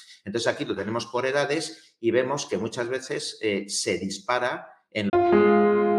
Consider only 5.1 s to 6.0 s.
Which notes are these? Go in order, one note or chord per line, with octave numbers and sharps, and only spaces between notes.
F4
G#3